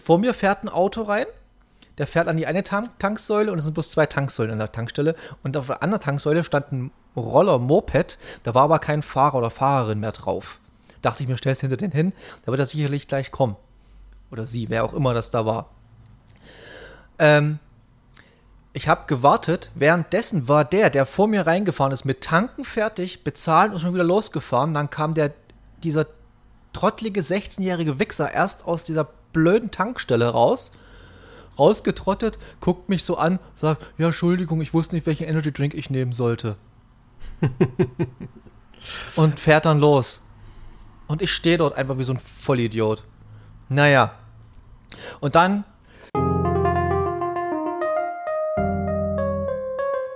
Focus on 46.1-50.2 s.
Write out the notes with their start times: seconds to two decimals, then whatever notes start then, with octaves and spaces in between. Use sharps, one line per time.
46.15 F2 C3 D#3 G#4
46.45 F4
46.55 G4
46.65 F4
46.76 F4
46.91 G4
47.06 F4
47.21 F4
47.36 F4
47.52 D#4
47.66 F4
47.81 D#5
47.97 F5
48.27 D#5
48.57 G1 F2 D#3 G3 F5
48.88 D#5
49.18 C#5
49.48 C5
49.79 C#5
49.94 C5